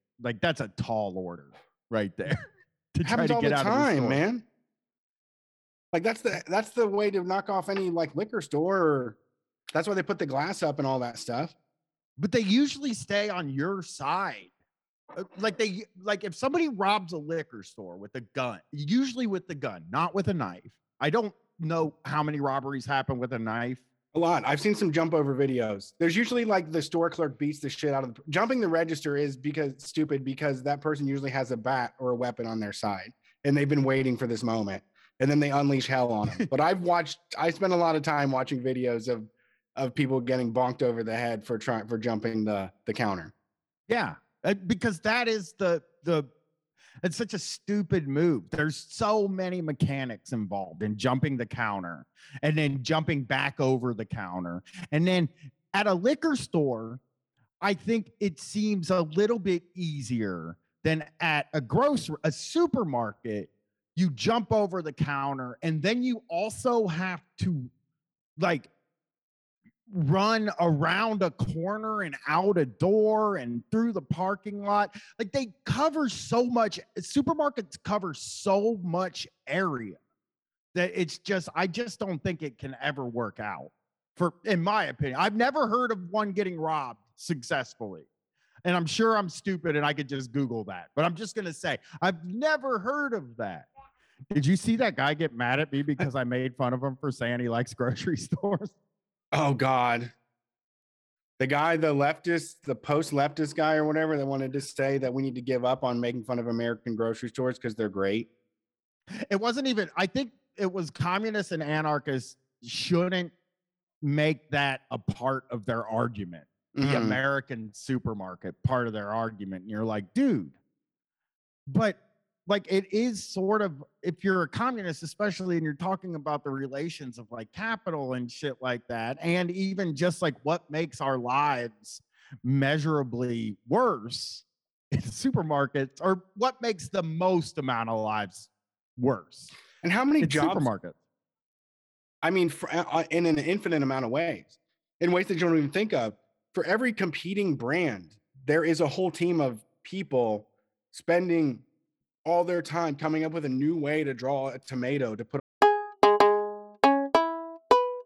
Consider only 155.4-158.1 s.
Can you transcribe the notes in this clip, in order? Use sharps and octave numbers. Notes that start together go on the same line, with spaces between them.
G#4
G#3
G#3
C#4
E4
B4